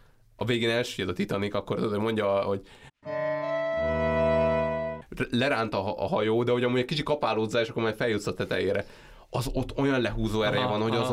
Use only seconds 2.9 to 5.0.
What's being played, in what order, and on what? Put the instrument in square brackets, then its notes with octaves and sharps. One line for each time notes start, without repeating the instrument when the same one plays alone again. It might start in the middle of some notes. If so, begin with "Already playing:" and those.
[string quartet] D3 [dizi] D#5
[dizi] E5
[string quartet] D#2 B4